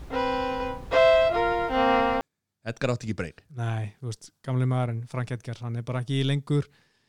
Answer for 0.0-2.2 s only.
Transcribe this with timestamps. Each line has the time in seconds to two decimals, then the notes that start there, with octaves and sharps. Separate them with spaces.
0.11 C4 B4
0.92 C5 E5
1.32 F4 A#4
1.71 A#3 C4